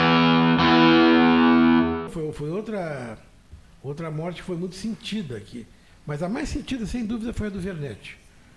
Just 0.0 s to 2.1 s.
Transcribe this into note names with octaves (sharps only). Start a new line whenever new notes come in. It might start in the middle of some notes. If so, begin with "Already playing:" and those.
Already playing: E2 E3
E2 E3